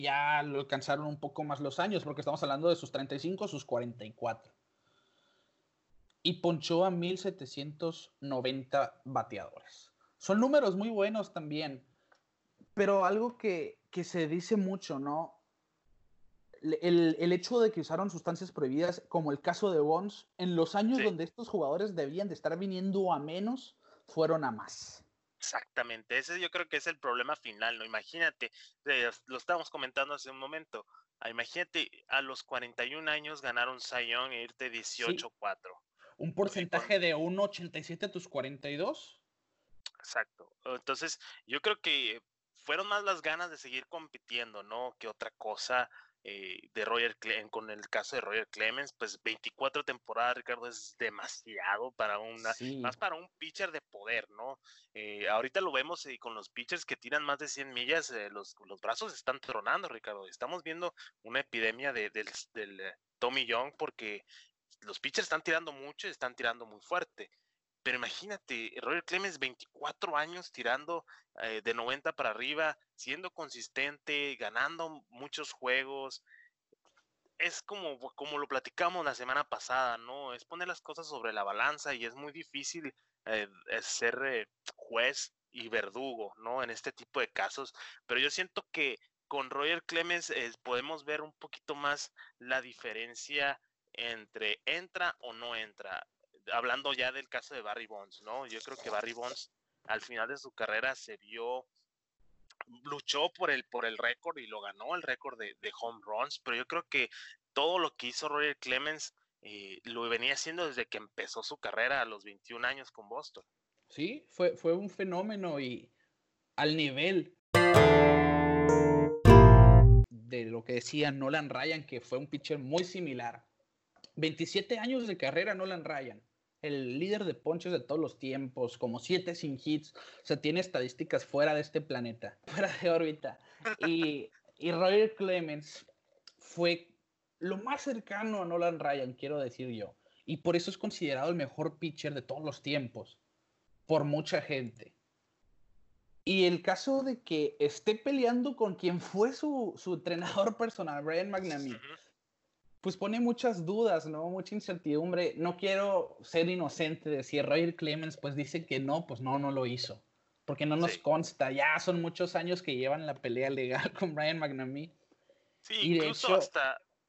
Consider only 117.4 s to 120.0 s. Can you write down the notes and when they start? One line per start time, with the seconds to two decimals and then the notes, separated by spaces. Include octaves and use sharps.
117.55 F3 D5 B6 C7
117.74 E2 D3
118.69 A#4
119.25 G#1 A#2 F3 A#3 E4 G4